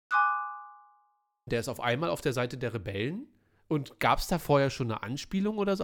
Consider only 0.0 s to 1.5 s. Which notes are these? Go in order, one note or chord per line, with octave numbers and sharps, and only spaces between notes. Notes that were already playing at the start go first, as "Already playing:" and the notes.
G#5 C6 D6 D#6 F#6